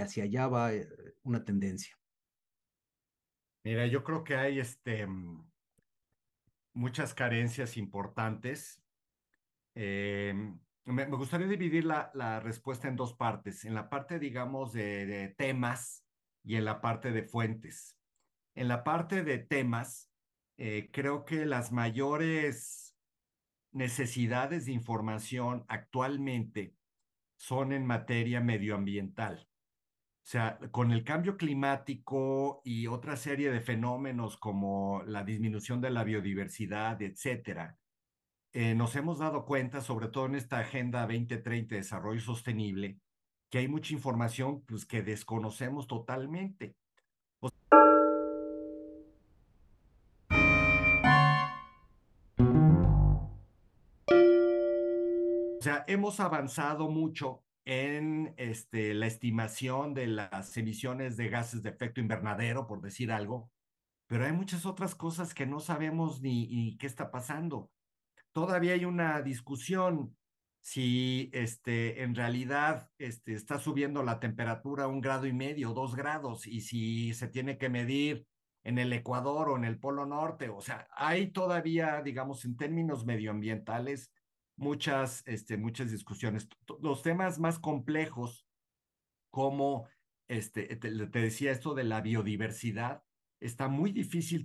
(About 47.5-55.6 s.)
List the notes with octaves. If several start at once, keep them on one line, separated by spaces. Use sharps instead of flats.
D#4 G#4 A4 B4 D5
G#1 E2 G2 C#3 C4 D#5 D7
D3 A3 C4 C#5 F#5 B5 C6 A6
B2
D#3
F2
G1
F4 D5